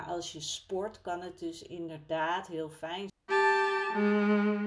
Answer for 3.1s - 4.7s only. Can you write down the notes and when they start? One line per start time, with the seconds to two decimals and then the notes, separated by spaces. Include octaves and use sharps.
3.30 G4 A5
3.93 G#3